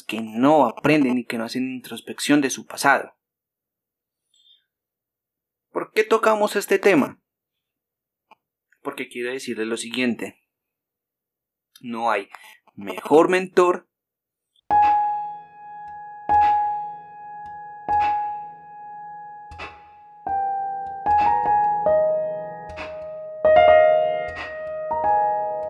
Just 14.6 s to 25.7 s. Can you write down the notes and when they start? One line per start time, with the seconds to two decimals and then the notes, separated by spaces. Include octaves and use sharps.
14.71 G#5
16.29 G#5
17.89 G#5
20.27 G5
21.06 G#5
21.21 G#5
21.26 A#5
21.46 G#5
21.86 D#5
23.45 D#5
23.56 F5
23.68 D#5
24.91 A#5
25.04 G#5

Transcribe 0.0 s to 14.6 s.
que no aprenden y que no hacen introspección de su pasado. ¿Por qué tocamos este tema? Porque quiero decirle lo siguiente. No hay mejor mentor,